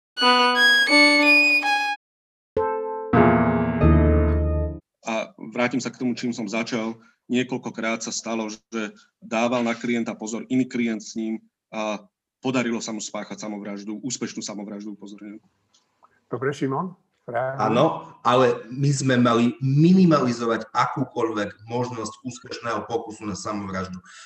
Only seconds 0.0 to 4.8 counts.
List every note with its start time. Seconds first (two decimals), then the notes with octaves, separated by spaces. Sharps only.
0.18 B3 F#6
0.57 G#6
0.89 D4 C#7
1.25 D#7
1.65 G#5
2.57 A4 C5
3.13 E2 A#2 F3 F4 G#4
3.81 D#2 D3 F3 E4 A4 D#5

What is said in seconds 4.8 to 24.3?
A vrátim sa k tomu, čím som začal. Niekoľkokrát sa stalo, že dával na klienta pozor iný klient s ním a podarilo sa mu spáchať samovraždu, úspešnú samovraždu, upozorňujem. Dobre, Šimon? Áno, ale my sme mali minimalizovať akúkoľvek možnosť úspešného pokusu na samovraždu.